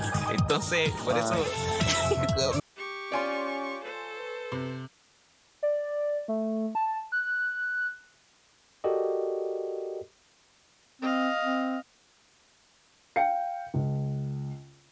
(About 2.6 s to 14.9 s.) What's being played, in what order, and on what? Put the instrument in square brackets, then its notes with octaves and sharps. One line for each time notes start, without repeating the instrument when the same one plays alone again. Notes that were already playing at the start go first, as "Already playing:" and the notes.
[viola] G4 C#6
[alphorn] C#4 [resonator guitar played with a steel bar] F4 D5 [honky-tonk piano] C#5 G#5 C6
[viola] A4 C5
[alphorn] B4
[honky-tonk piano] C3
[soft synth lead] D5
A3
A5
F#6
[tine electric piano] F#4 G4 A4 A#4 D5 D#5
[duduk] C4 [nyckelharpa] D#5 F5
[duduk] C4
[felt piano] F5 G5 C#7
C#2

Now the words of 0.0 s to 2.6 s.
Entonces, por eso ah.